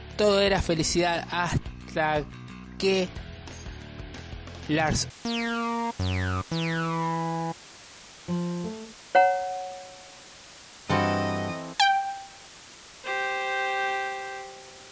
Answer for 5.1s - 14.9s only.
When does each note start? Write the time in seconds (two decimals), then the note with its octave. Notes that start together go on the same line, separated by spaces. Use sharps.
5.25 A#3
5.99 F#2
6.51 E3
8.28 F3
8.64 A3
9.15 C#5 F#5 A#5
10.90 G2 E3 C4 F#4 A4 D#5
11.80 G5
13.04 G4 C5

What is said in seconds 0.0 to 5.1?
Todo era felicidad hasta que Lars